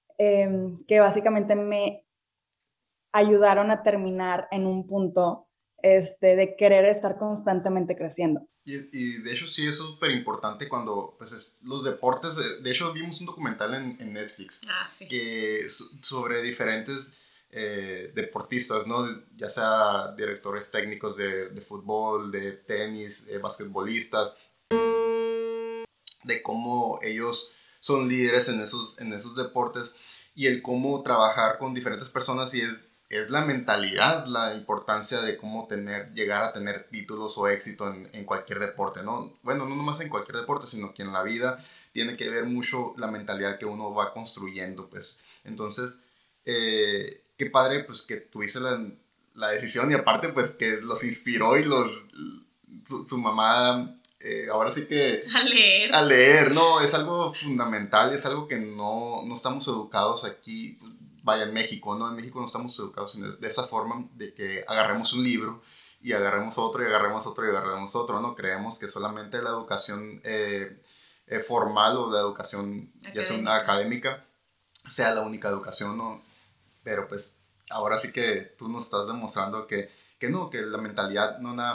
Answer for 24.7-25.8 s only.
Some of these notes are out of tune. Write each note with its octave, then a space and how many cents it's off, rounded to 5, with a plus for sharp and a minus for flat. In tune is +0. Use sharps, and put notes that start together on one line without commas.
A#3 -45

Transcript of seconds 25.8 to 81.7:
de cómo ellos son líderes en esos, en esos deportes y el cómo trabajar con diferentes personas y es es la mentalidad, la importancia de cómo tener, llegar a tener títulos o éxito en, en, cualquier deporte, ¿no? Bueno, no nomás en cualquier deporte, sino que en la vida tiene que ver mucho la mentalidad que uno va construyendo, pues. Entonces, eh, qué padre, pues, que tuviste la, la, decisión y aparte, pues, que los inspiró y los, su, mamá, eh, ahora sí que... A leer. A leer, ¿no? Es algo fundamental, es algo que no, no estamos educados aquí, vaya, en México, ¿no? En México no estamos educados de esa forma de que agarremos un libro y agarremos otro y agarremos otro y agarremos otro, ¿no? Creemos que solamente la educación eh, eh, formal o la educación, ya sea una académica, sea la única educación, ¿no? Pero pues ahora sí que tú nos estás demostrando que, que no, que la mentalidad no nada